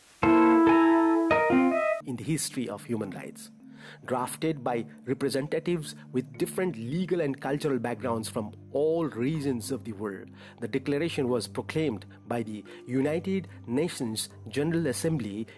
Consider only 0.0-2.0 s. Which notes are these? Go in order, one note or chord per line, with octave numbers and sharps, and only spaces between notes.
A#3 E4 A4 C5
A4 G#5 A#5
A#4 D#5
C4 F4
D#5 E5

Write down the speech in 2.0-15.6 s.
in the history of human rights. drafted by representatives with different legal and cultural backgrounds from all regions of the world. The declaration was proclaimed by the United Nations General Assembly